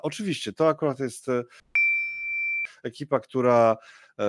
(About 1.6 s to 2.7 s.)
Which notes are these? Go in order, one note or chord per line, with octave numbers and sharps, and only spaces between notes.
D7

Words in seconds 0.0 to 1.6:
Oczywiście to akurat jest e,